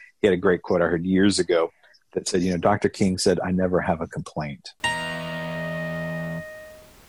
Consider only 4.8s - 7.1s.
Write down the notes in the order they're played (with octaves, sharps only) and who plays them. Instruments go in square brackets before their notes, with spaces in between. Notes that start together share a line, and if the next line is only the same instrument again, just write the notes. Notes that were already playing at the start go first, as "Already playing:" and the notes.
[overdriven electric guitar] E2 [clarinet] D#5 [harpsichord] A#5